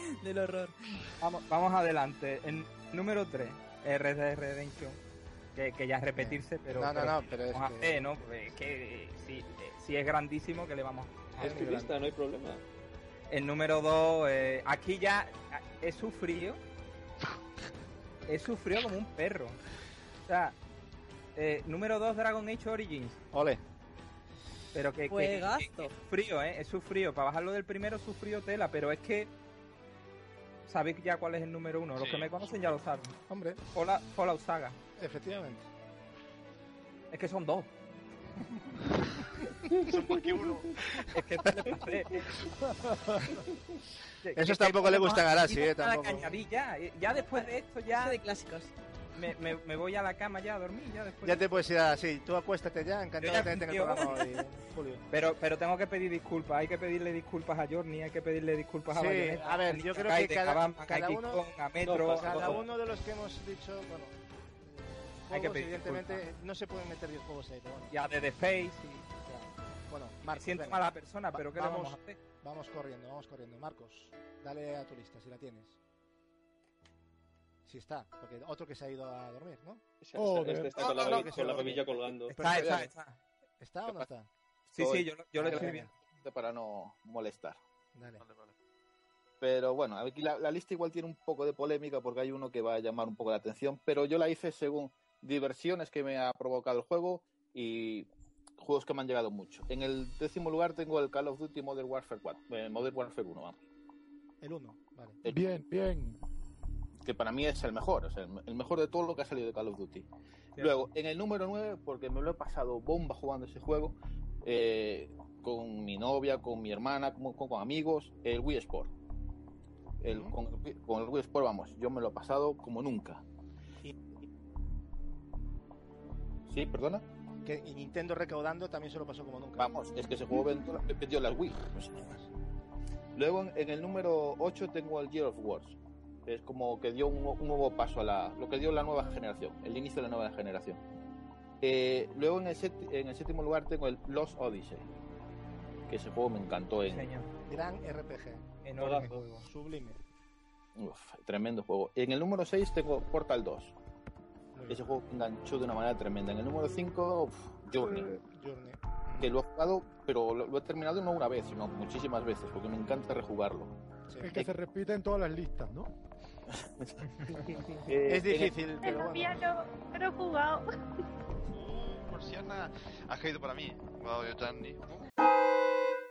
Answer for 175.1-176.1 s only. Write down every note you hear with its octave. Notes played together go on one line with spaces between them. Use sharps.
D#4 B4 C5 G#5